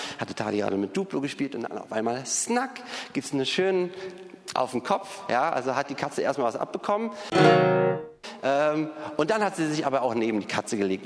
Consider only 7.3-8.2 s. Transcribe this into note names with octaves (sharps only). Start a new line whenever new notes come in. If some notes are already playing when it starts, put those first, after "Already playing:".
A2 C3 D#3 F#3 A#3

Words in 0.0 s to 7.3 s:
hatte Tali gerade mit Duplo gespielt und dann auf einmal, snack, gibt's einen schönen auf den Kopf, ja, also hat die Katze erstmal was abbekommen.